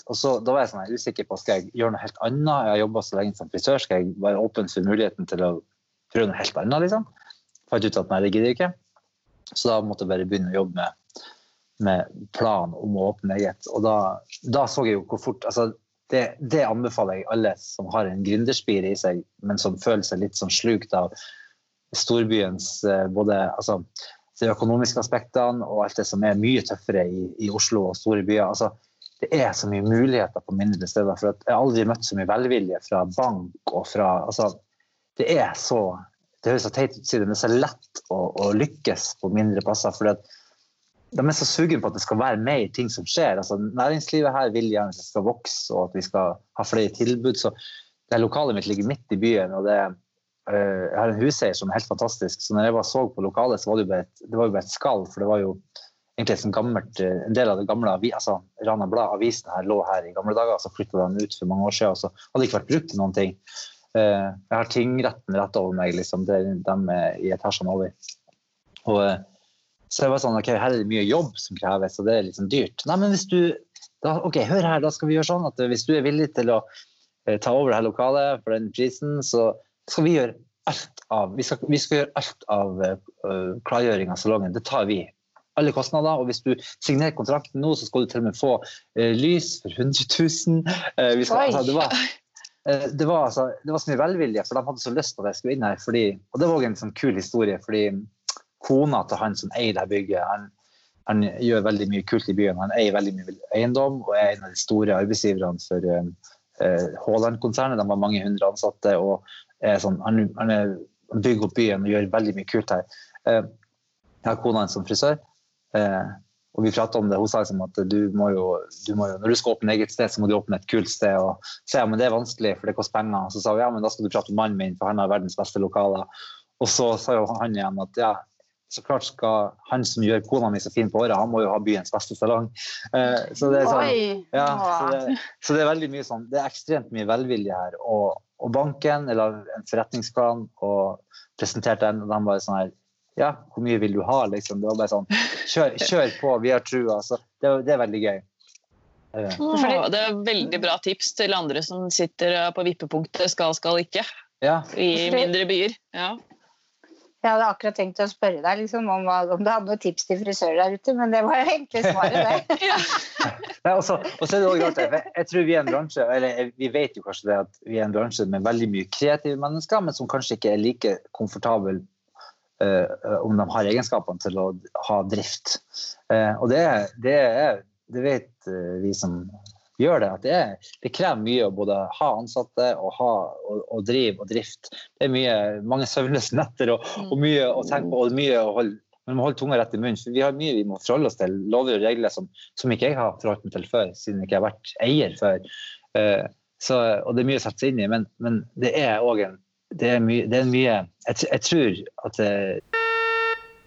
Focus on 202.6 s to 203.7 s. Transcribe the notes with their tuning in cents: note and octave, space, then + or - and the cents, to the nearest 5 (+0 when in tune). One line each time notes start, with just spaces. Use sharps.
A#4 -45